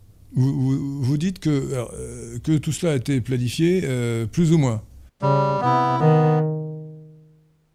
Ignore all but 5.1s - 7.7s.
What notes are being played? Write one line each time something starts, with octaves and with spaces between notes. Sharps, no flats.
C#3 G3
C3 B3 E4
D#3 B3